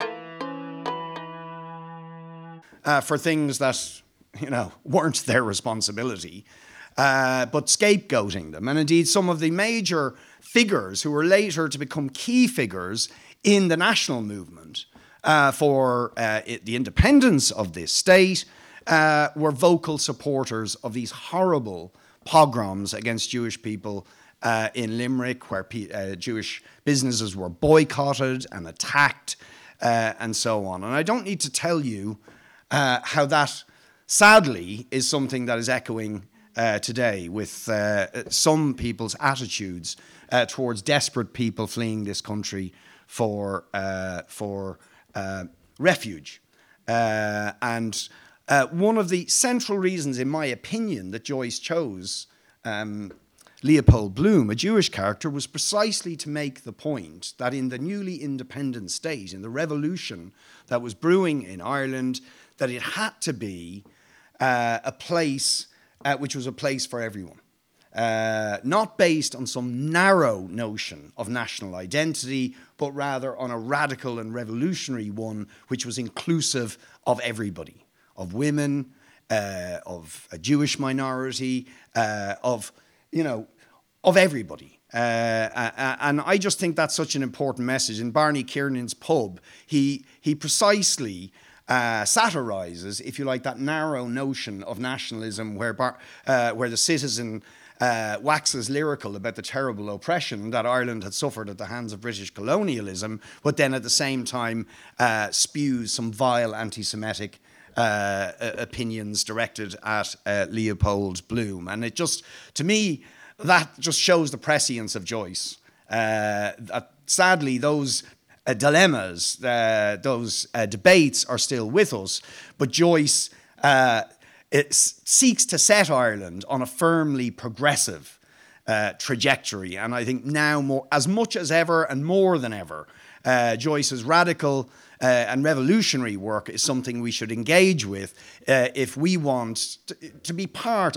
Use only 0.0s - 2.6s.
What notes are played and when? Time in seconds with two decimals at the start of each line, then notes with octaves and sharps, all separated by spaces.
0.01 E3 A3 A#3 F4
0.41 C#4 C5
0.86 F#3 B4 B5
1.16 D#4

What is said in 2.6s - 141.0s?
uh, for things that you know weren't their responsibility. Uh, but scapegoating them. And indeed, some of the major figures who were later to become key figures in the national movement uh, for uh, it, the independence of this state uh, were vocal supporters of these horrible pogroms against Jewish people uh, in Limerick, where uh, Jewish businesses were boycotted and attacked, uh, and so on. And I don't need to tell you how that, sadly, is something that is echoing. today, with some people's attitudes towards desperate people fleeing this country for for uh, refuge. Uh, and uh, one of the central reasons, in my opinion, that Joyce chose um, Leopold Bloom, a Jewish character, was precisely to make the point that in the newly independent state, in the revolution that was brewing in Ireland, that it had to be uh, a place uh, which was a place for everyone. Uh, not based on some narrow notion of national identity, but rather on a radical and revolutionary one, which was inclusive of everybody, of women, uh, of a Jewish minority, uh, of, you know, of everybody. Uh, and I just think that's such an important message. In Barney Kiernan's pub, he, he precisely uh, satirizes, if you like, that narrow notion of nationalism where, bar, uh, where the citizen uh, waxes lyrical about the terrible oppression that Ireland had suffered at the hands of British colonialism, but then at the same time uh, spews some vile anti Semitic. Uh, opinions directed at uh, Leopold Bloom. And it just, to me, that just shows the prescience of Joyce. Uh, that sadly, those uh, dilemmas, uh, those uh, debates are still with us, but Joyce uh, seeks to set Ireland on a firmly progressive uh, trajectory. And I think now, more, as much as ever and more than ever, Joyce's radical uh, and revolutionary work is something we should engage with uh, if we want to, to be part